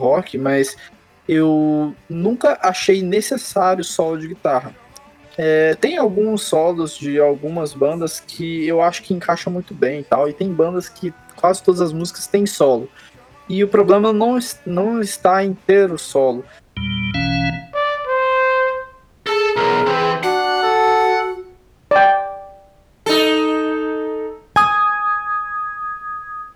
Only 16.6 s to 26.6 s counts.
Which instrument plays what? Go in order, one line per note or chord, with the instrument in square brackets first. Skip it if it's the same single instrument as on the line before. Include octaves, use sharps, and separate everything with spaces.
[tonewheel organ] E2 A#2 G3
A#1 B2 E3 C#4 F5
[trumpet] D5
C5
[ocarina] G#4 [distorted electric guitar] A4 A5
[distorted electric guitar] B1 E2 [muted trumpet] A#4
[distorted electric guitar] E3 [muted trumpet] C4
[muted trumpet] D4 [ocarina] F#4 [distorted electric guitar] F#5
[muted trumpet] A4
[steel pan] D5 G5
[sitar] D#4 A4
[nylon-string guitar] G#5 [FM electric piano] D#6 G#6